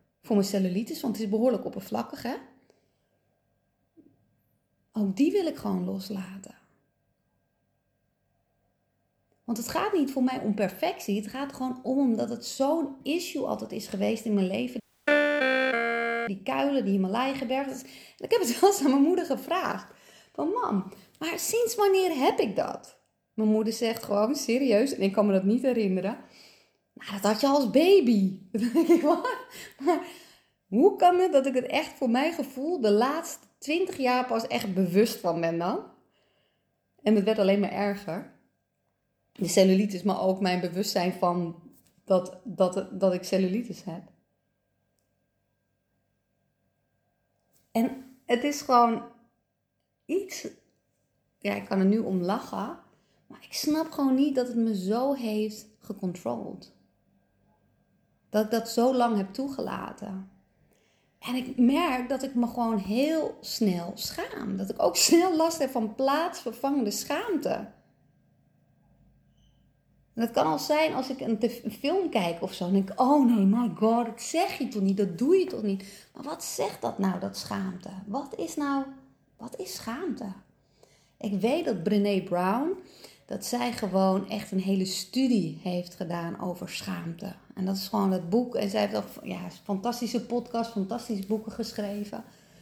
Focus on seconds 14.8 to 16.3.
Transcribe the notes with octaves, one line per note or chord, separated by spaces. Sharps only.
D4
C4
A#3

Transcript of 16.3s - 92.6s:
Die kuilen, die Himalaya-gebergte. Ik heb het wel aan mijn moeder gevraagd. Van mam, maar sinds wanneer heb ik dat? Mijn moeder zegt gewoon serieus, en ik kan me dat niet herinneren. Nou, dat had je als baby. Maar hoe kan het dat ik het echt voor mijn gevoel de laatste 20 jaar pas echt bewust van ben dan? En het werd alleen maar erger. De cellulitis, maar ook mijn bewustzijn van dat, dat, dat ik cellulitis heb. En het is gewoon iets. Ja, ik kan er nu om lachen. Maar ik snap gewoon niet dat het me zo heeft gecontroleerd. Dat ik dat zo lang heb toegelaten. En ik merk dat ik me gewoon heel snel schaam. Dat ik ook snel last heb van plaatsvervangende schaamte. En dat kan al zijn als ik een, film kijk of zo. En denk ik, oh nee, my god, dat zeg je toch niet, dat doe je toch niet. Maar wat zegt dat nou, dat schaamte? Wat is nou, wat is schaamte? Ik weet dat Brené Brown, dat zij gewoon echt een hele studie heeft gedaan over schaamte. En dat is gewoon het boek. En zij heeft ook ja, fantastische podcast, fantastische boeken geschreven.